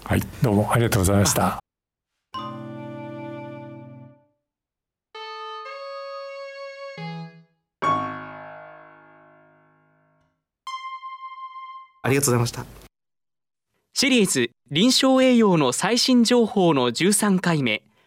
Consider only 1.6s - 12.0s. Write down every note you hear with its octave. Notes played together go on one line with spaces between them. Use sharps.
A2 C3 D4 E4 C6 D#6
A4 D#6
C#5
E3 G#4
G#1 C#6
C6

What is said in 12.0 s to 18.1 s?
ありがとうございました。シリーズ臨床栄養の最新情報の13回目